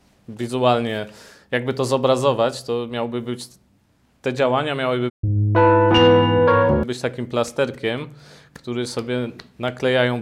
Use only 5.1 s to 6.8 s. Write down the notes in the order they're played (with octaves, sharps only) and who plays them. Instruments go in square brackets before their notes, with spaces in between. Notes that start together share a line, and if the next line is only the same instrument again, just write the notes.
[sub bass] G#2
[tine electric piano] E4 B4 A5
[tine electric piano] E3 [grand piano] B3 F7
[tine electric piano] A#4 C#5
D2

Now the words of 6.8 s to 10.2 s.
być takim plasterkiem, który sobie naklejają